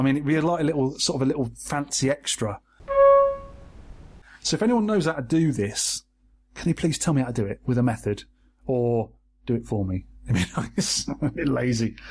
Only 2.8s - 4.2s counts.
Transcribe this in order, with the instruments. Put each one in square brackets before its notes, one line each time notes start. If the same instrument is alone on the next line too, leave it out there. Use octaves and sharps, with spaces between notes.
[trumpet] C#5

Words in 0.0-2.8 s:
I mean, it'd be like a little sort of a little fancy extra.